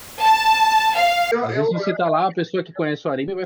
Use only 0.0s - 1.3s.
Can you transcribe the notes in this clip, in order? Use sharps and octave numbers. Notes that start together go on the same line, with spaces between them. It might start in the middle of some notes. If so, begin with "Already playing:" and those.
A5
F5